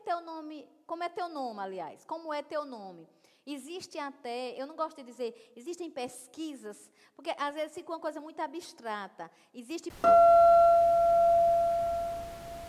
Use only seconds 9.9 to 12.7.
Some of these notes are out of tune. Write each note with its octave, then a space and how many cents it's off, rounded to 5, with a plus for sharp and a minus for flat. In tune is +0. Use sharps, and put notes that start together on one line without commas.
F5 -45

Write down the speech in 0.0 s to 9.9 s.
teu nome, como é teu nome, aliás, como é teu nome? Existe até, eu não gosto de dizer, existem pesquisas, porque às vezes fica uma coisa muito abstrata. Existe